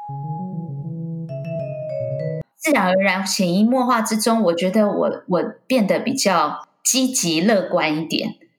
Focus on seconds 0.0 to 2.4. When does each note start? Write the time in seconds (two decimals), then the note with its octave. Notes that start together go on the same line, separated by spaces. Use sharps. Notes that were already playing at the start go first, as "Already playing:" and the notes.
Already playing: G#5
0.09 C#3
0.23 D#3
0.39 F#3
0.53 E3
0.68 C#3
0.84 E3
1.29 C#3 E5
1.44 E3 E5
1.55 D#3
1.59 C#3 D#5
1.89 C#5
2.00 B2
2.10 C#3
2.20 D#3 B4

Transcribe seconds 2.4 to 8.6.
自然而然潜移默化之中，我觉得我我变得比较积极乐观一点。